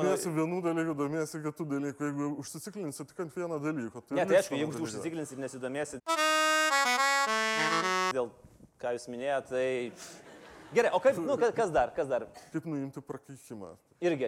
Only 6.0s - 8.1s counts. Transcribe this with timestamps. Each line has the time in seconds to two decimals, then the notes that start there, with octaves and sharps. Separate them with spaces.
6.08 E4
6.16 D#4
6.71 C#4
6.85 B3
6.98 C#4
7.27 A3
7.57 D#3
7.70 E3
7.82 F#3